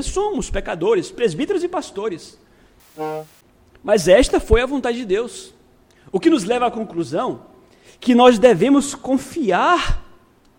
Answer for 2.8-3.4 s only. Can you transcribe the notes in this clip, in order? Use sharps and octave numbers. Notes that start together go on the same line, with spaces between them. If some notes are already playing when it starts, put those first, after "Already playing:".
D#3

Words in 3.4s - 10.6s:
Mas esta foi a vontade de Deus. O que nos leva à conclusão que nós devemos confiar